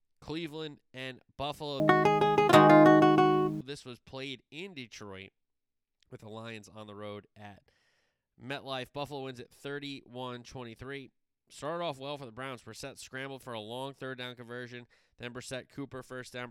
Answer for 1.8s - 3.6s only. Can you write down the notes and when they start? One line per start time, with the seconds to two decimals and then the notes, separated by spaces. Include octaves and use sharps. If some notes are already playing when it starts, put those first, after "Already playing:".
Already playing: D#3 G#3
1.89 F#4
2.05 G#4
2.21 G#4
2.38 G#4
2.49 F4
2.53 D#3 G#3 D#4 F#4
2.69 F4
2.86 F#4
3.02 F#4
3.18 F#4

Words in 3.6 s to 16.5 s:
This was played in Detroit with the Lions on the road at MetLife. Buffalo wins it 31 23. Started off well for the Browns. Brissett scrambled for a long third down conversion. Then Brissett Cooper first down.